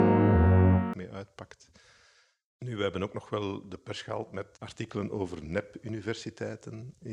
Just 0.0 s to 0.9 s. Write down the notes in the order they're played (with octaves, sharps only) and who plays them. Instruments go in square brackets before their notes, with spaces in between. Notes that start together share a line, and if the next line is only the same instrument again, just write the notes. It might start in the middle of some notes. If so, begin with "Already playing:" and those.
Already playing: [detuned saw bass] G#2 [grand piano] F#3 A#3
[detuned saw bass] E2
F#2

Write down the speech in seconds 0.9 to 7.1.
mee uitpakt. Nu, we hebben ook nog wel de pers gehaald met artikelen over nep-universiteiten